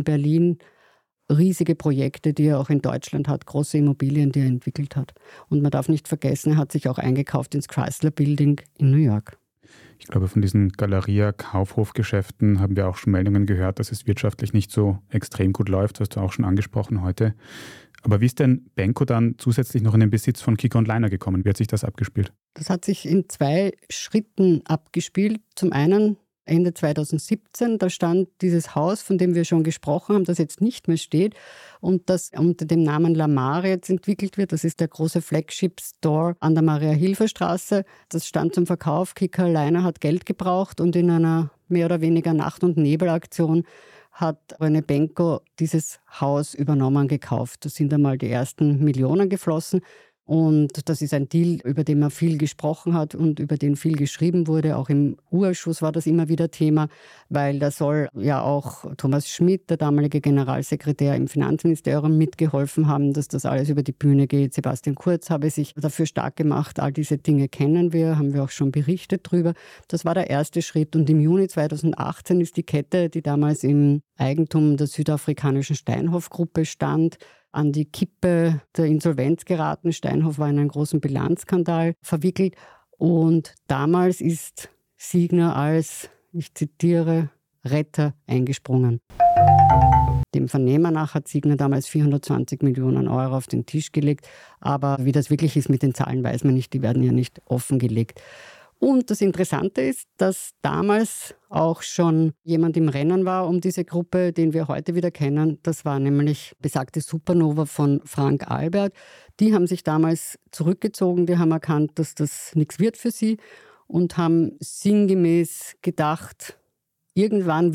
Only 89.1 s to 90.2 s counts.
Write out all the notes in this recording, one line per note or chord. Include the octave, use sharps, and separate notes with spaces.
F5
G2 D3 F5
G5
G5
D2 C3 A5
G5
A5
C3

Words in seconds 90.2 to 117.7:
Dem Vernehmen nach hat Signer damals 420 Millionen Euro auf den Tisch gelegt. Aber wie das wirklich ist mit den Zahlen, weiß man nicht. Die werden ja nicht offengelegt. Und das Interessante ist, dass damals auch schon jemand im Rennen war um diese Gruppe, den wir heute wieder kennen. Das war nämlich besagte Supernova von Frank Albert. Die haben sich damals zurückgezogen, die haben erkannt, dass das nichts wird für sie und haben sinngemäß gedacht, irgendwann